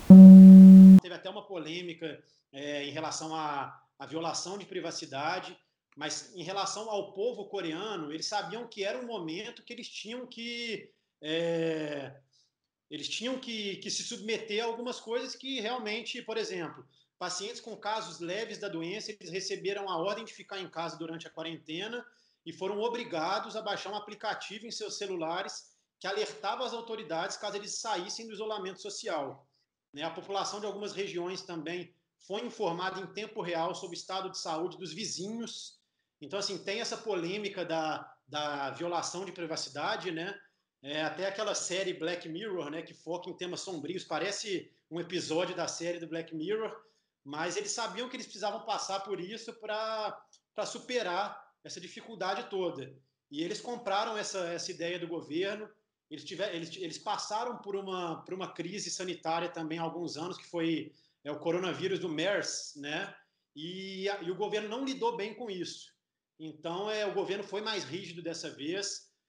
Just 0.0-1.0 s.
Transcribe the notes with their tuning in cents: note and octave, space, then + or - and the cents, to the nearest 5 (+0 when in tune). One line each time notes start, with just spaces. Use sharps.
F#3 +40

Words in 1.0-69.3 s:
Teve até uma polêmica é, em relação à, à violação de privacidade, mas em relação ao povo coreano, eles sabiam que era um momento que eles tinham que é, eles tinham que, que, se submeter a algumas coisas que realmente, por exemplo, pacientes com casos leves da doença, eles receberam a ordem de ficar em casa durante a quarentena e foram obrigados a baixar um aplicativo em seus celulares que alertava as autoridades caso eles saíssem do isolamento social. Né? A população de algumas regiões também foi informada em tempo real sobre o estado de saúde dos vizinhos. Então, assim, tem essa polêmica da, da violação de privacidade, né? É, até aquela série Black Mirror, né, que foca em temas sombrios, parece um episódio da série do Black Mirror, mas eles sabiam que eles precisavam passar por isso para superar essa dificuldade toda. E eles compraram essa, essa ideia do governo, eles, tiver, eles, eles passaram por uma, por uma crise sanitária também há alguns anos, que foi é, o coronavírus do MERS, né? E, e, o governo não lidou bem com isso. Então, é, o governo foi mais rígido dessa vez,